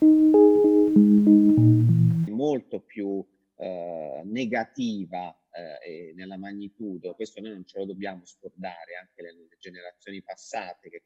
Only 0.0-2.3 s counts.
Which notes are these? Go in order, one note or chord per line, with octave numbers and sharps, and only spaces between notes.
D#4
G#4
D#4
G#3
D#4
A#2
E3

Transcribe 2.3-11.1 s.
molto più eh, negativa eh, nella magnitudo, questo noi non ce lo dobbiamo scordare, anche le, le generazioni passate che